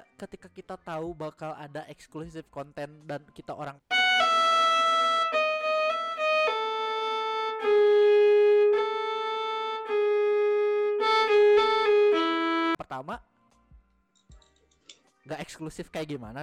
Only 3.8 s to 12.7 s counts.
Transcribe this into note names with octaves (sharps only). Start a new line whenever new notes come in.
F#5
E5
D#5
D#5
E5
D#5
A4
G#4
A4
G#4
A4
G#4
A4
G#4
E4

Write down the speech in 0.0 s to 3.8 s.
ketika kita tahu bakal ada eksklusif konten dan kita orang